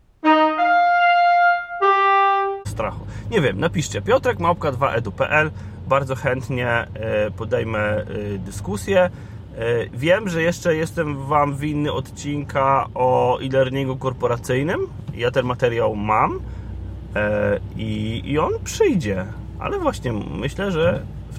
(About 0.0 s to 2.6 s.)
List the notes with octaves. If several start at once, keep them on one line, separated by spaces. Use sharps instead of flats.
D#4
F5
G4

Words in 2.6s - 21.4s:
strachu. Nie wiem, napiszcie Piotrek, małpka 2edu.pl bardzo chętnie e, podejmę e, dyskusję. E, wiem, że jeszcze jestem Wam winny odcinka o e-learningu korporacyjnym. Ja ten materiał mam i, i on przyjdzie, ale właśnie myślę, że w